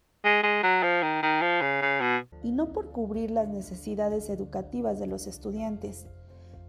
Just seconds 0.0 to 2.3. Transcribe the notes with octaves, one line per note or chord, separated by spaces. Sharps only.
G#3
G#3
F#3
F3
D#3
D#3
F3
C#3
C#3
B2